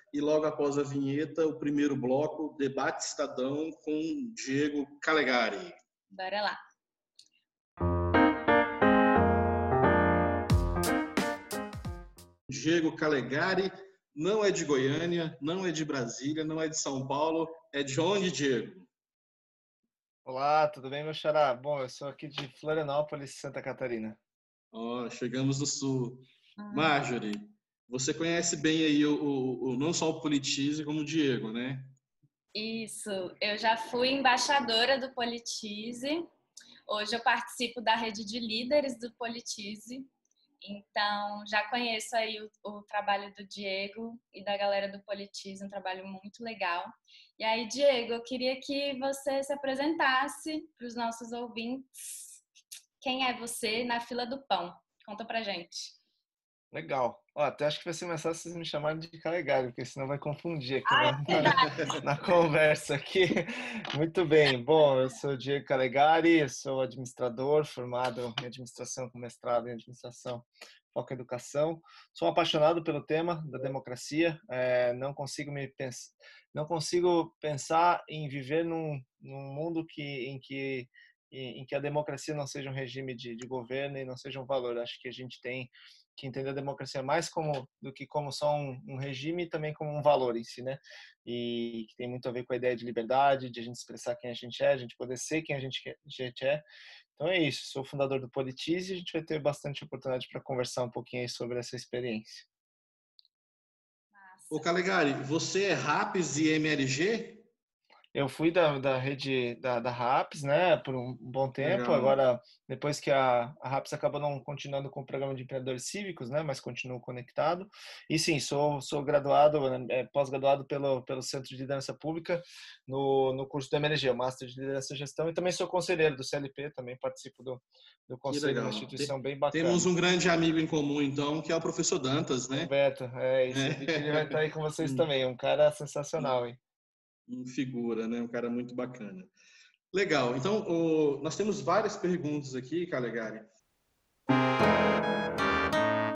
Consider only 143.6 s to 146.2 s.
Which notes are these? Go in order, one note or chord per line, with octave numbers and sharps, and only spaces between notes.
C3 C4 G#4 A#4
F1 C#2 E3 D#4
G#5
D#2 C#4 G4 D5
A2 D#4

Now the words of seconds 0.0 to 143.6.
e logo após a vinheta, o primeiro bloco, Debate Cidadão com Diego Calegari. Bora lá. Diego Calegari não é de Goiânia, não é de Brasília, não é de São Paulo, é de onde, Diego? Olá, tudo bem, meu xará? Bom, eu sou aqui de Florianópolis, Santa Catarina. Ó, oh, chegamos no sul. Ah. Marjorie, você conhece bem aí o, o, o, não só o Politize, como o Diego, né? Isso, eu já fui embaixadora do Politize. Hoje eu participo da rede de líderes do Politize. Então, já conheço aí o, o, trabalho do Diego e da galera do Politize, um trabalho muito legal. E aí, Diego, eu queria que você se apresentasse para os nossos ouvintes. Quem é você na fila do pão? Conta pra gente. Legal. Ó, até acho que vai ser mais fácil vocês me chamarem de Calegari, porque senão vai confundir aqui Ai, na, na, conversa aqui. Muito bem. Bom, eu sou Diego Calegari, sou administrador, formado em administração com mestrado em administração, foco em educação. Sou apaixonado pelo tema da democracia. É, não consigo me pens não consigo pensar em viver num, num mundo que, em que em que a democracia não seja um regime de, de governo e não seja um valor. Acho que a gente tem que entender a democracia mais como do que como só um, um, regime e também como um valor em si, né? E que tem muito a ver com a ideia de liberdade, de a gente expressar quem a gente é, a gente poder ser quem a gente, a gente é. Então é isso, sou fundador do Politize e a gente vai ter bastante oportunidade para conversar um pouquinho aí sobre essa experiência. Ô Calegari, você é RAPS e MLG? Eu fui da, da rede da, da RAPS, né, por um bom tempo. Legal. Agora, depois que a, a RAPS acabou não continuando com o programa de empreendedores cívicos, né, mas continuo conectado. E sim, sou, sou graduado, é, pós-graduado pelo, pelo Centro de Liderança Pública no, no curso do MLG, o Master de Liderança e Gestão, e também sou conselheiro do CLP, também participo do, do conselho da instituição, bem bacana. Temos um grande amigo em comum, então, que é o professor Dantas, né? Roberto, é isso. É. Ele vai estar aí com vocês também, um cara sensacional, hein? Um figura, né? Um cara muito bacana. Legal. Então, o, nós temos várias perguntas aqui, Calegari.